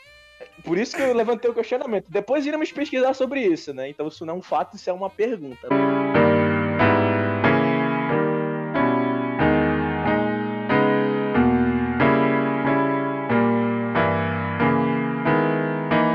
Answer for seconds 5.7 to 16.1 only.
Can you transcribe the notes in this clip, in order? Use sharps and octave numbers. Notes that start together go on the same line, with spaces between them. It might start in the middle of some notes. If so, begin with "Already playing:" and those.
Already playing: C#3 G3 C#4 E4
G2 D#3 G3 A#3
G#2 G3 B3 E4
C#3 E3 A#3 C#4 E4
D#3 G3 A#3
B2 G3 C#4 E4
E2 D#3 G#3 D#4
A#2 G#3 D#4
C#3 G#3 B3 D#4
E2 B2 A#3
C#3 G3 A#3 C#4 E4
C#3 G3 C#4 E4
A#2 G3 A#3
G2 E3 A#3 E4
C#3 E3 A#3
D#3 G#3 B3 E4
E3 A#3 D#4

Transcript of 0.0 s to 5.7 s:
por isso que eu levantei o questionamento. Depois iremos pesquisar sobre isso, né? Então isso não é um fato, isso é uma pergunta.